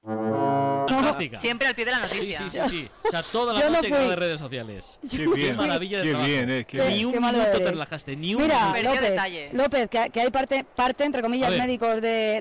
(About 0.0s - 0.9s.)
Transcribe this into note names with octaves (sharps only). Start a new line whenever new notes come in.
A2
A2
C#3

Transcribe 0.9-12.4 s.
Fantástica. Siempre al pie de la noticia. sí, sí, sí. O sea, toda la Yo no noche de redes sociales. Qué bien. maravilla de Qué trabajo. bien, eh. Qué Qué- Ni bien. un malo minuto te relajaste, ni un Mira, minuto. López, detalle. López que, que hay parte, parte, entre A comillas, médicos de...